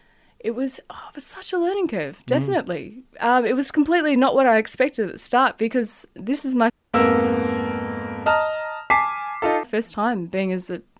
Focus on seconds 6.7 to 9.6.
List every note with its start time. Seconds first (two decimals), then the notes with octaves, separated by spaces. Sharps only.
6.93 F2 G#2 A#3 B3 A#4 E6
8.26 D#5 A5 A#5 F6
8.90 G#5 A5 D6 B6 C7
9.42 D#4 F4 A4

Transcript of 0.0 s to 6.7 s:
It was oh, it was such a learning curve, definitely. Um, it was completely not what I expected at the start because this is my